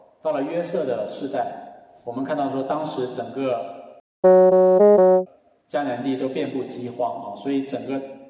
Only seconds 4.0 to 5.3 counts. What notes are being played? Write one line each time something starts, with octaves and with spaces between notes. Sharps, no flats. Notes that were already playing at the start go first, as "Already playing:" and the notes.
F#3
F#3
G#3
F#3